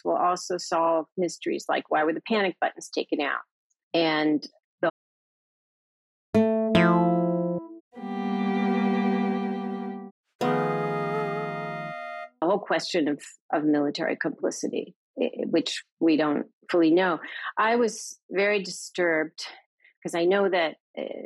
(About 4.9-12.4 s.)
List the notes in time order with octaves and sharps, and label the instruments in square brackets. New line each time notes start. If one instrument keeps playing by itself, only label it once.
[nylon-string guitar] A3
[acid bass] F3 [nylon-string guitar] E4
[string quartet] G3 A#3 B3 G4
[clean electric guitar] D#3 F3 A3 [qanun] B3 [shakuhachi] G#4 [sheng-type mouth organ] D#5 F5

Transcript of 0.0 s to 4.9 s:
will also solve mysteries like why were the panic buttons taken out? And the